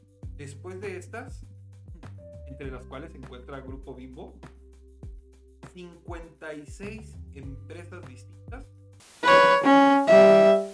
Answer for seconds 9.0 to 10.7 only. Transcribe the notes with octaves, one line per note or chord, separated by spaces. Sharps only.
B4 C#5
C#4
G3 E5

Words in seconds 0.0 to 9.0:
después de estas, entre las cuales se encuentra el Grupo Bimbo, 56 empresas distintas